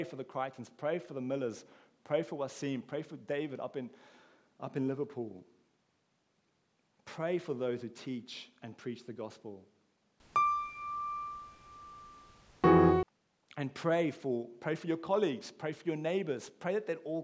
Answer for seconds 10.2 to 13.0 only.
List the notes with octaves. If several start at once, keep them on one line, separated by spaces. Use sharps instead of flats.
D6
F2 E3 F#4 G#4 C#6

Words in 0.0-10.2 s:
for the Crichtons. Pray for the Millers. Pray for Wasim. Pray for David up in, up in Liverpool. Pray for those who teach and preach the gospel.